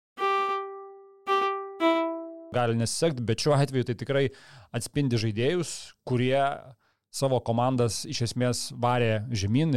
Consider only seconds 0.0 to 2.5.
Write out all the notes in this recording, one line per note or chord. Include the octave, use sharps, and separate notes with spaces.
G4
G4
E4